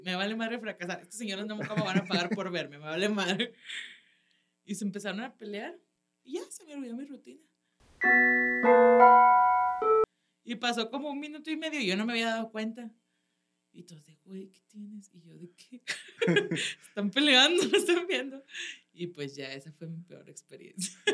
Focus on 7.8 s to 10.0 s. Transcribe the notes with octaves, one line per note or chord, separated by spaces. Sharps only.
B3 F#4 A6 B6
A#3 B4 A5 C7
F#5 B5 F6
A4